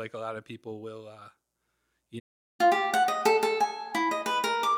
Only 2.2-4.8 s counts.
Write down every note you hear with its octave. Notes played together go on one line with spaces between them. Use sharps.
F4
G4
F#5
D#5
A4
A4
G#5
E4
D#5
B4
A#4
D6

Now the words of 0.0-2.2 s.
like a lot of people will, uh, you